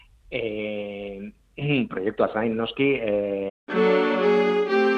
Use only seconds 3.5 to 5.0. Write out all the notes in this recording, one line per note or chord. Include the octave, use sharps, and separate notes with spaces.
F#3 A#3 D4 A4
G#4
A3 C4 G4